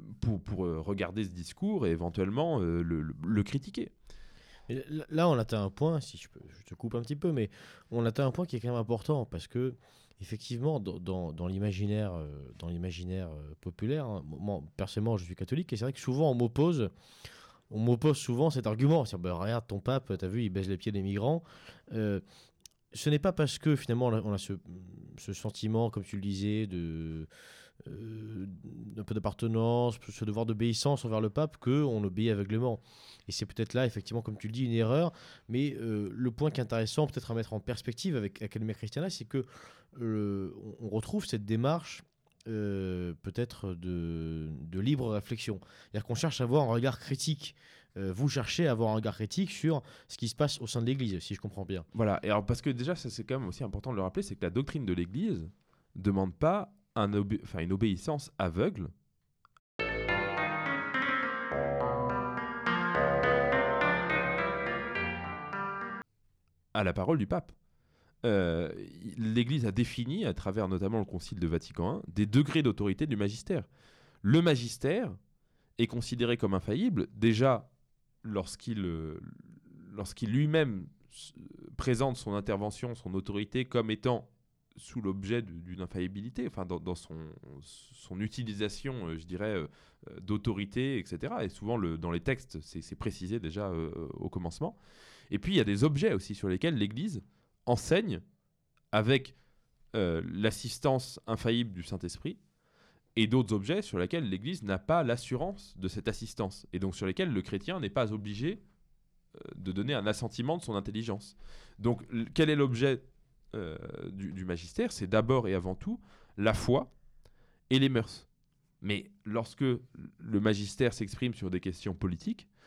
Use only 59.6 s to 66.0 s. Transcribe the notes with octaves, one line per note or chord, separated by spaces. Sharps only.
A1 A4
G2 F4
D#3 D#4
G#3 C#4
G3 C4
C#4
C4
A#3
C#2
B2
G3
A#3
F3 A#3
C#2 B3
C#2 B3
C3 C4
F3 D4
C#2 D#4
G3 E4
A#3 F4
F2 G4
D3
G3
A#3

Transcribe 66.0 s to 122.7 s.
à la parole du pape. Euh, L'Église a défini, à travers notamment le Concile de Vatican I, des degrés d'autorité du magistère. Le magistère est considéré comme infaillible déjà lorsqu'il euh, lorsqu'il lui-même s- présente son intervention, son autorité comme étant sous l'objet d'une infaillibilité, enfin dans, son, son utilisation, euh, je dirais, euh, euh, d'autorité, etc. Et souvent, le, dans les textes, c'est précisé déjà euh, au commencement. Et puis, il y a des objets aussi sur lesquels l'Église enseigne avec euh, l'assistance infaillible du Saint-Esprit, et d'autres objets sur lesquels l'Église n'a pas l'assurance de cette assistance, et donc sur lesquels le chrétien n'est pas obligé euh, de donner un assentiment de son intelligence. Donc, quel est l'objet euh, du, du magistère? C'est d'abord et avant tout la foi et les mœurs. Mais lorsque le magistère s'exprime sur des questions politiques,